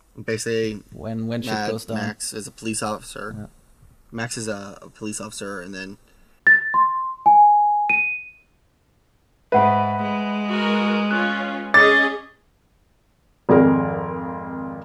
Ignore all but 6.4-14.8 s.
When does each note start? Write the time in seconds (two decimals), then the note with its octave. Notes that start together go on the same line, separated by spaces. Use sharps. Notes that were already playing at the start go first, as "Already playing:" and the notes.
6.47 A6
6.74 C6
7.26 G#5
7.90 D#7
9.52 G#2 B4 E5 F#5 B5
10.02 G#3
10.50 F#4 A#4
11.11 C#4 F4 F#6
11.74 C#4 G#4 D#5 D6 A6
13.49 G#1 F2 G#4 A#4